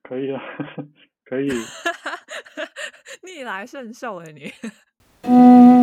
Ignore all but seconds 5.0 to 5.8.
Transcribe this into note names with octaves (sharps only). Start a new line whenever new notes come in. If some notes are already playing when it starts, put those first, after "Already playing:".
B3